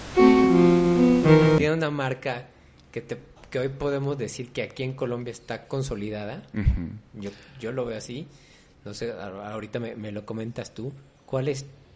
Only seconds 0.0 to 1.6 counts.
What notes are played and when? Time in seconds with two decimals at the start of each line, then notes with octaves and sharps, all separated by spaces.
0.16 A3 C4 F#4
0.47 F3
0.95 B3
1.24 D#3 E3 A#4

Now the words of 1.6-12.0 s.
tienen una marca que, te, que hoy podemos decir que aquí en Colombia está consolidada. Yo, yo lo veo así. No sé, ahorita me, me lo comentas tú. ¿Cuál es